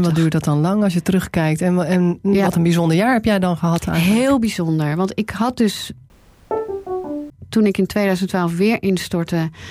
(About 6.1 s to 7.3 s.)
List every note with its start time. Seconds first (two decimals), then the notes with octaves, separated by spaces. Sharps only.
6.51 A4
6.68 G4
6.86 F#4
7.04 D4